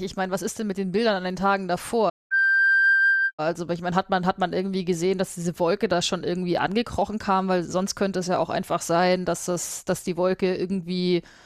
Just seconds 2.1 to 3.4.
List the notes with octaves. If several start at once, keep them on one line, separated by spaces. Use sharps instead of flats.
G6